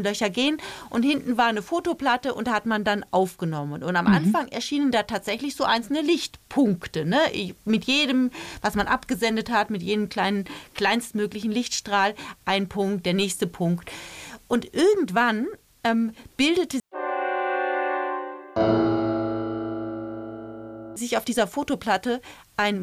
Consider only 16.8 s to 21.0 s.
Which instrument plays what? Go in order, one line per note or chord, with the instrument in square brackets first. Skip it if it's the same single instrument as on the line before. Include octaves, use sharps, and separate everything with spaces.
[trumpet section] D4 F#4 G4 C5 C#5
[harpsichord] A#1 A2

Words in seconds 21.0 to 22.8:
sich auf dieser Fotoplatte ein